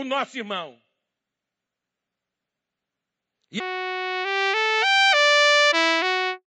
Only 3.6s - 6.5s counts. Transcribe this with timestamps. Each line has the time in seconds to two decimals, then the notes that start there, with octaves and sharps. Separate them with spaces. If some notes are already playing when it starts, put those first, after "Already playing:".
Already playing: F#4
4.25 G4
4.54 A4
4.84 G5
5.14 D5
5.73 E4
6.02 F#4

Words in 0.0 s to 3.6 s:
nosso irmão. E